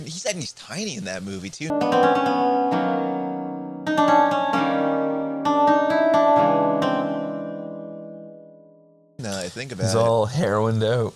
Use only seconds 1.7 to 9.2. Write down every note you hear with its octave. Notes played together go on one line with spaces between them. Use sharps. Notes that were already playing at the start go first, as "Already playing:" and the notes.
Already playing: D#3 G#3 D4
B3
C4
C#4
C#4
B3
D#3 F#3 A#3
D#4
D4
C#4
C#4
D#3 G3 A#3 C#4
D4
D#4
E4
D4
C#3 E3 G#3
C4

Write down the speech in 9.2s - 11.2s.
Now that I think about it. He's it. all heroined out.